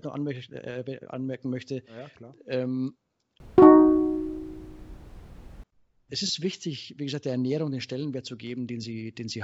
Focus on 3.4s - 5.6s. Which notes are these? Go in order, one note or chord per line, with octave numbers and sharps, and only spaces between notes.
D#4 F#4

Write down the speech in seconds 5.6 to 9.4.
es ist wichtig, wie gesagt, der Ernährung den Stellenwert zu geben, den sie, den sie